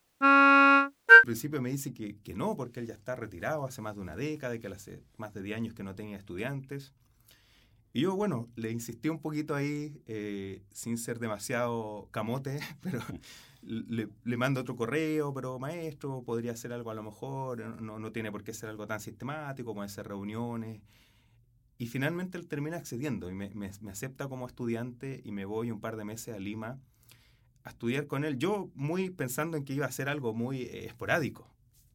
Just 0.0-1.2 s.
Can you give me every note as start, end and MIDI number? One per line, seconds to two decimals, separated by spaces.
0.23 0.81 61
1.10 1.17 70
1.10 1.18 91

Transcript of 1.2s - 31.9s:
principio me dice que, que no, porque él ya está retirado hace más de una década, que hace más de 10 años que no tenía estudiantes. Y yo, bueno, le insistí un poquito ahí, eh, sin ser demasiado camote, pero le, mando otro correo, pero maestro, podría ser algo a lo mejor, no, no tiene por qué ser algo tan sistemático, puede ser reuniones. Y finalmente él termina accediendo y me, acepta como estudiante y me voy un par de meses a Lima a estudiar con él. Yo muy pensando en que iba a ser algo muy eh, esporádico.